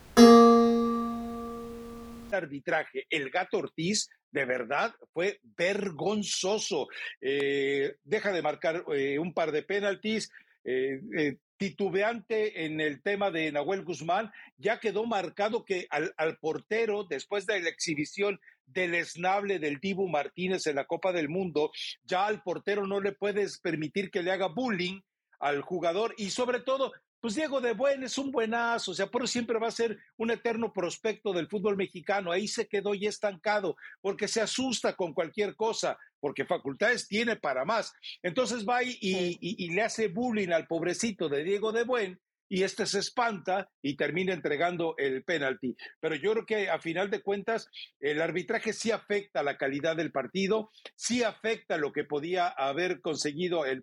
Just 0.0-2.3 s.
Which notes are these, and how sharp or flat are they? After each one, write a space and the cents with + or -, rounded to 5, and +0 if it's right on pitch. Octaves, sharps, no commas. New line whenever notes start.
A#3 +0 G#4 +0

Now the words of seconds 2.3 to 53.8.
arbitraje. El gato Ortiz de verdad fue vergonzoso. Deja de marcar un par de penaltis. Titubeante en el tema de Nahuel Guzmán, ya quedó marcado que al, portero, después de la exhibición del esnable del Dibu Martínez en la Copa del Mundo, ya al portero no le puedes permitir que le haga bullying al jugador y sobre todo pues Diego de Buen es un buenazo, o sea, por siempre va a ser un eterno prospecto del fútbol mexicano. Ahí se quedó y estancado, porque se asusta con cualquier cosa, porque facultades tiene para más. Entonces va y, y, y, y le hace bullying al pobrecito de Diego de Buen, y este se espanta y termina entregando el penalti. Pero yo creo que a final de cuentas el arbitraje sí afecta la calidad del partido, sí afecta lo que podía haber conseguido el